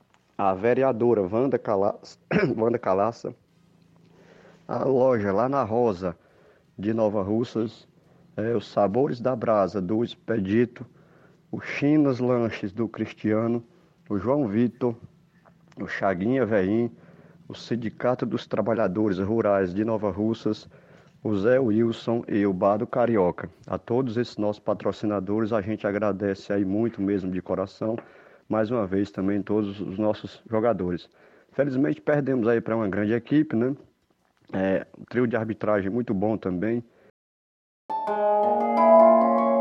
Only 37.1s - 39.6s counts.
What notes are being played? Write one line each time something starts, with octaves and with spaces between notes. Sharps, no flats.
A5
G#3
A#2
G#4
E4
F4
C#4
C#5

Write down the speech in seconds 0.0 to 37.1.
a vereadora Wanda Calaça, Wanda Calaça, a loja lá na Rosa de Nova Russas, é, os Sabores da Brasa do Expedito, o Chinas Lanches do Cristiano, o João Vitor, o Chaguinha Veim, o Sindicato dos Trabalhadores Rurais de Nova Russas, o Zé Wilson e o Bado Carioca. A todos esses nossos patrocinadores, a gente agradece aí muito mesmo de coração. Mais uma vez também todos os nossos jogadores. Felizmente perdemos aí para uma grande equipe, né? É, um trio de arbitragem muito bom também.